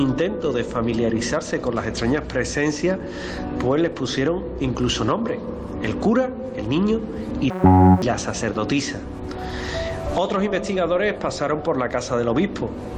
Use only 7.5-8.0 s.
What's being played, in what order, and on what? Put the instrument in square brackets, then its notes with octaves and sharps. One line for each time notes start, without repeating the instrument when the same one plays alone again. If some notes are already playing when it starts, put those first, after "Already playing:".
Already playing: [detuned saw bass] F#3
[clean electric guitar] F#2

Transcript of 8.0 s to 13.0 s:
la sacerdotisa. Otros investigadores pasaron por la casa del obispo,